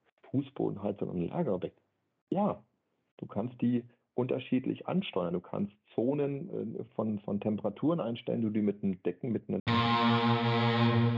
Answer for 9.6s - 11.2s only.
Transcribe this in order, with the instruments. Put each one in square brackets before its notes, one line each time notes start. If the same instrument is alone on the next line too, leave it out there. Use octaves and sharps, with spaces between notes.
[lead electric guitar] A#2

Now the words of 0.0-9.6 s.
Fußbodenheizung im Lagerbeck. Ja, du kannst die unterschiedlich ansteuern. Du kannst Zonen äh, von, von Temperaturen einstellen, die du mit, einem Decken, mit einer